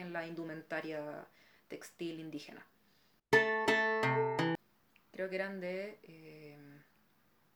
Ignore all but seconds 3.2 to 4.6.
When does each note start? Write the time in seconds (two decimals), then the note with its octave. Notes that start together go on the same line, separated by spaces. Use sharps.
3.33 A3 A4
3.68 A3 A4
4.03 C3
4.39 E3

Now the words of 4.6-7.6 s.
Creo que eran de eh,